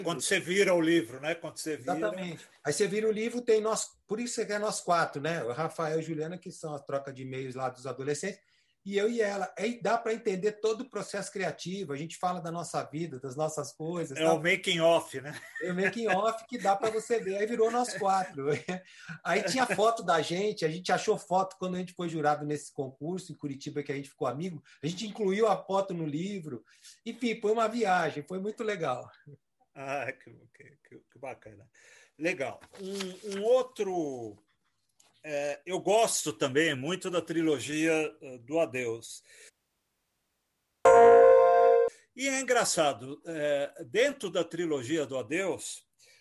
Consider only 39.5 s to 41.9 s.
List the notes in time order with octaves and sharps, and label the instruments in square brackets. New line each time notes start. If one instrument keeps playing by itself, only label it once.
[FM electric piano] A#4 C5 F5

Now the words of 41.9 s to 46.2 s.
E é engraçado, é, dentro da trilogia do Adeus,